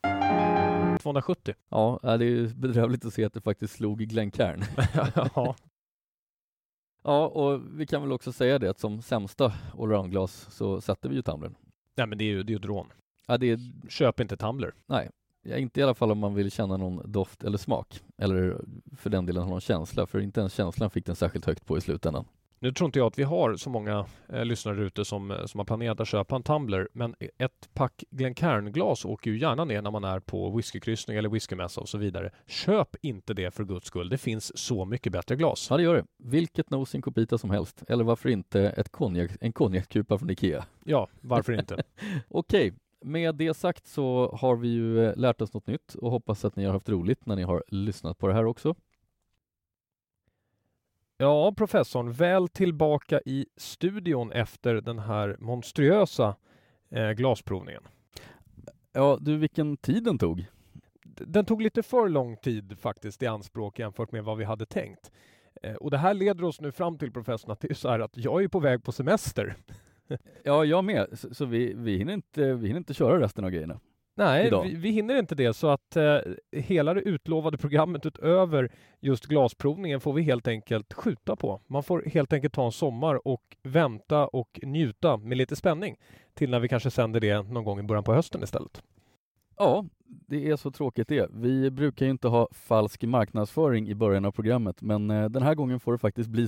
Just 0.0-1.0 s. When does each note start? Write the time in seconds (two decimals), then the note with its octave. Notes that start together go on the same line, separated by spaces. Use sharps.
0.04 G2 F5
0.21 G5
0.29 F3 G#3
0.39 G#5
0.56 G2 G5
0.82 F3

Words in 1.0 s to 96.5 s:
270. Ja, det är ju bedrövligt att se att det faktiskt slog Glencairn. ja, Ja, och vi kan väl också säga det att som sämsta allroundglas så sätter vi ju Tumblern. nej men det är ju det är ju ett rån. Ja, det är, Köp inte Tumbler. Ja, inte i alla fall om man vill känna någon doft eller smak. Eller för den delen ha någon känsla, för inte ens känslan fick den särskilt högt på i slutändan. Nu tror inte jag att vi har så många eh, lyssnare ute som, eh, som har planerat att köpa en Tumbler, men ett pack Glencairn-glas åker ju gärna ner när man är på whiskykryssning eller whiskymässa och så vidare. Köp inte det för guds skull. Det finns så mycket bättre glas. Ja, det gör det. Vilket Nosing Copita som helst. Eller varför inte ett konjak, en konjakkupa från Ikea. Ja, varför inte? Okej, med det sagt så har vi ju eh, lärt oss något nytt och hoppas att ni har haft roligt när ni har lyssnat på det här också. Ja, professorn, väl tillbaka i studion efter den här monstruösa eh, glasprovningen. Ja, du vilken tid den tog. Den tog lite för lång tid faktiskt i anspråk jämfört med vad vi hade tänkt. Eh, och det här leder oss nu fram till professorn att det är så här att jag är på väg på semester. Ja, jag med. Så, så vi, vi, hinner inte, vi hinner inte köra resten av grejerna. Nej, vi, vi hinner inte det så att eh, hela det utlovade programmet utöver just glasprovningen får vi helt enkelt skjuta på. Man får helt enkelt ta en sommar och vänta och njuta med lite spänning till när vi kanske sänder det någon gång i början på hösten istället. Ja, det är så tråkigt det. Vi brukar ju inte ha falsk marknadsföring i början av programmet, men eh, den här gången får det faktiskt bli